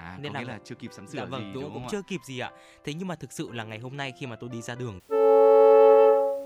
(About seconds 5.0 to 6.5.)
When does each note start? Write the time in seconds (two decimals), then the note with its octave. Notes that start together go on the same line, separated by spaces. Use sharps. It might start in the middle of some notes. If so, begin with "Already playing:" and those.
5.12 C#4 A4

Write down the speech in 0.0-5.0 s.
À, nên là, là chưa kịp sắm sửa dạ vâng, gì tôi đúng cũng không chưa ạ? kịp gì ạ. Thế nhưng mà thực sự là ngày hôm nay khi mà tôi đi ra đường